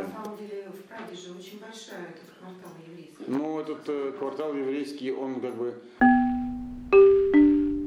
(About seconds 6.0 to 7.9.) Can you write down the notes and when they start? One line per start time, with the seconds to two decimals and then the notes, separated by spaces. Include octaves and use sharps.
6.01 B3
6.93 G4
7.34 D4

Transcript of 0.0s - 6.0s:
На самом деле в Праге же очень большая этот квартал еврейский. Ну, этот э, квартал еврейский, он как бы,